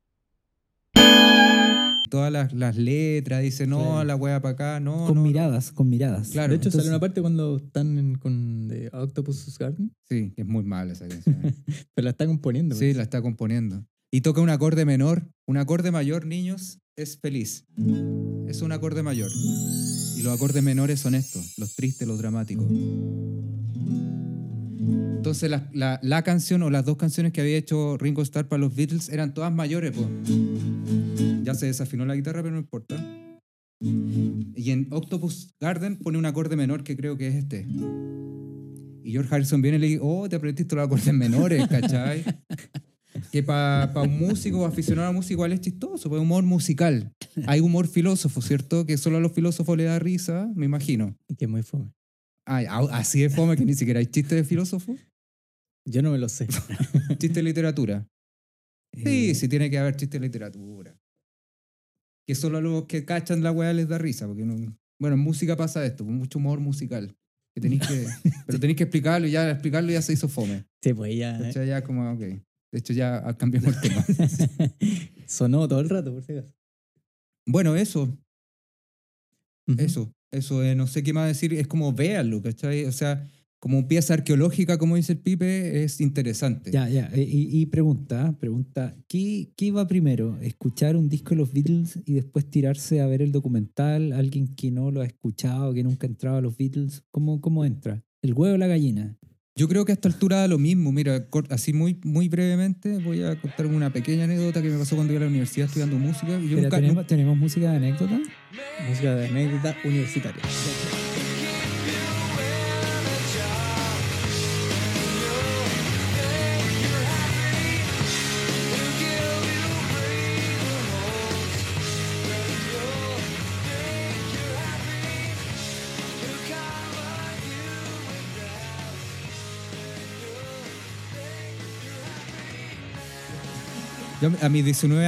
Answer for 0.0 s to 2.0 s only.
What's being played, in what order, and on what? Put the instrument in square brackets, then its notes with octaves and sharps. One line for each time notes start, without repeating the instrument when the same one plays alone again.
[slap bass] A3 [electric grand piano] B3 D4 [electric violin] G#5 [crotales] G7